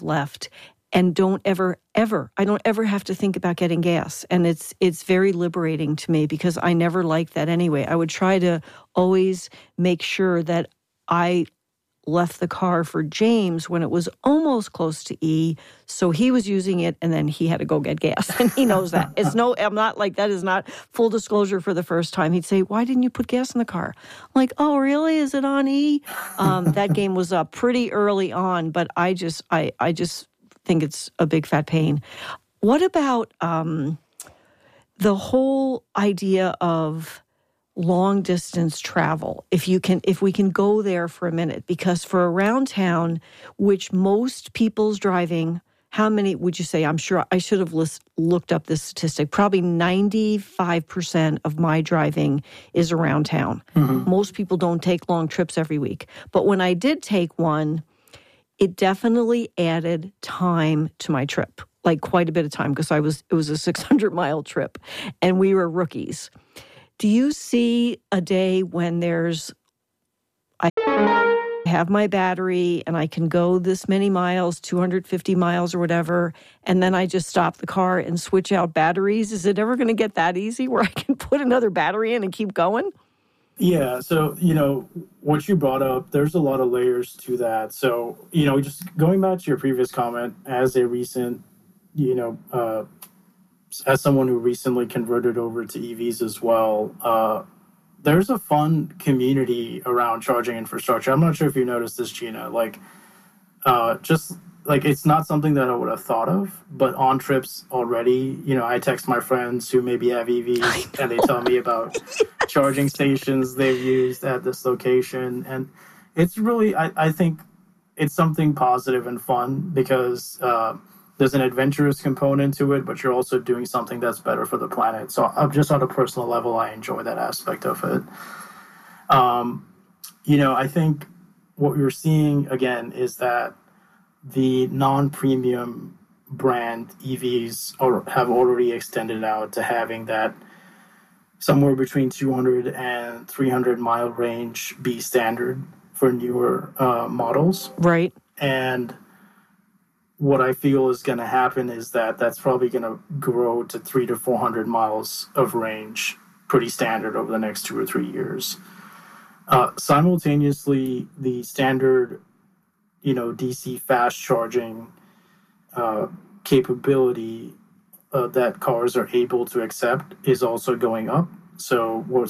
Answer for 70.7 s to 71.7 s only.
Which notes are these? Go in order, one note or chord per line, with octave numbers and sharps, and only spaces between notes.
A4
C#4
G#3
A#4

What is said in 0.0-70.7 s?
left and don't ever ever I don't ever have to think about getting gas and it's it's very liberating to me because I never liked that anyway. I would try to always make sure that I left the car for James when it was almost close to E. So he was using it and then he had to go get gas. And he knows that. It's no, I'm not like that is not full disclosure for the first time. He'd say, Why didn't you put gas in the car? I'm like, Oh, really? Is it on E? Um, that game was up pretty early on, but I just, I, I just think it's a big fat pain. What about um, the whole idea of long distance travel if you can if we can go there for a minute. Because for around town which most people's driving how many would you say? I'm sure i should have list, looked up this statistic. Probably 95% of my driving is around town. Mm-hmm. most people don't take long trips every week. But when i did take one it definitely added time to my trip like quite a bit of time because i was it was a 600 mile trip and we were rookies do you see a day when there's I